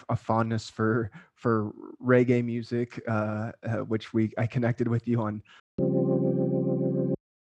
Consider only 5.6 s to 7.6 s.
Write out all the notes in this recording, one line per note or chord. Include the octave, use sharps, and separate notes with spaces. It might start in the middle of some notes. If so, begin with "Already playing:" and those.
C#3 F3 G3 C4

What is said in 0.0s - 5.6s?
a, fondness for for reggae music, uh, uh, which we I connected with you on